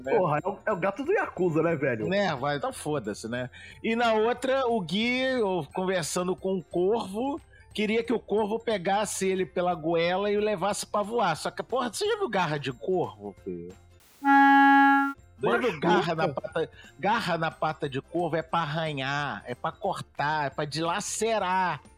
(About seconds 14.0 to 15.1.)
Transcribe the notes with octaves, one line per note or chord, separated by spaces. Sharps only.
C#4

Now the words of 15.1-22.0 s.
Mano, garra na, pata, garra na pata de corvo é pra arranhar, é pra cortar, é pra dilacerar.